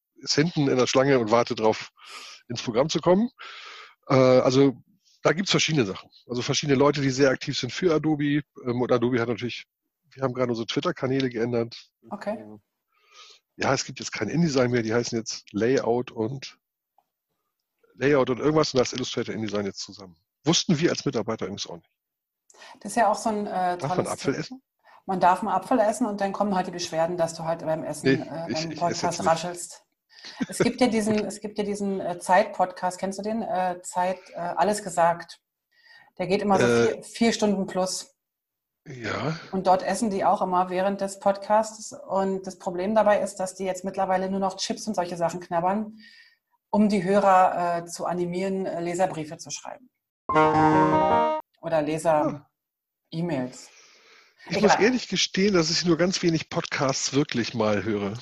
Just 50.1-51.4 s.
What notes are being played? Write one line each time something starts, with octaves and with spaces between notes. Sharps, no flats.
C6
D#3 A#5
A5
D#3 G5
A#5
A5
F#3 A#5
C6
D#4 A#5
G5
A#3 A#5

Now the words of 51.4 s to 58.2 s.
Oder Leser-E-Mails. Ich, ich muss ehrlich gestehen, dass ich nur ganz wenig Podcasts wirklich mal höre.